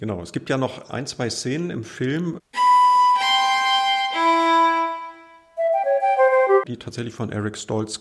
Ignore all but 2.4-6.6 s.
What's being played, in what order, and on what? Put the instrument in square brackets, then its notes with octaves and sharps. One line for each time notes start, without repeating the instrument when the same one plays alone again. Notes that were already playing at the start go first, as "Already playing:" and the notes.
[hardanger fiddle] B5
G5 C6
E4
[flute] E5
G5
C#5
G5
C5
C5
G4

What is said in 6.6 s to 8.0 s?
die tatsächlich von Eric Stolz